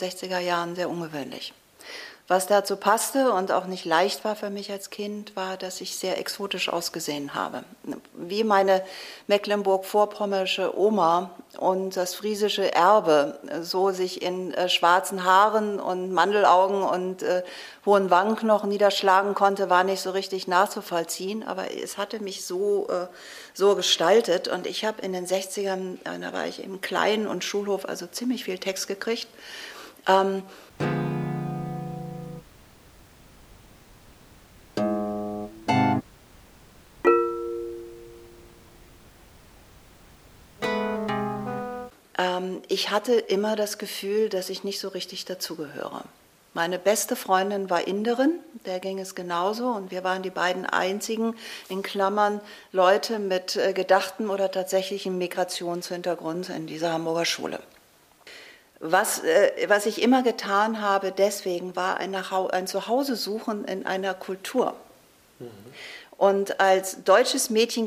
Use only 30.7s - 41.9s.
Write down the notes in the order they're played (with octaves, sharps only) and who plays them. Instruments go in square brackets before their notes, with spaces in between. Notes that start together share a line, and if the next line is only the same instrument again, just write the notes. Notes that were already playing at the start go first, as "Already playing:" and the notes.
[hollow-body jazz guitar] D3 F3 G#3 B3
[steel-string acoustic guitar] G#2
[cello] G#2 C3 [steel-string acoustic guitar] F5 F#5 A5
[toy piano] F4 A#4
[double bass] G#3 [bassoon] A3 [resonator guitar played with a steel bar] B3 B4
[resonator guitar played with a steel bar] C3 [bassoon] G#4
[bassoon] B3